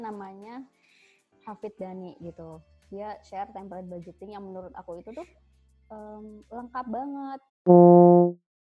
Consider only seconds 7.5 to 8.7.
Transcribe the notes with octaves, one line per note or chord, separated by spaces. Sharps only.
F3